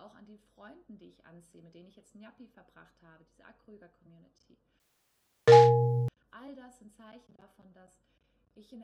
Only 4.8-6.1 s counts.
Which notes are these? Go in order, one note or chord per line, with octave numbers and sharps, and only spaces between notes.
B2 A#4 G#5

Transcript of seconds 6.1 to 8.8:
All das sind Zeichen davon, dass ich in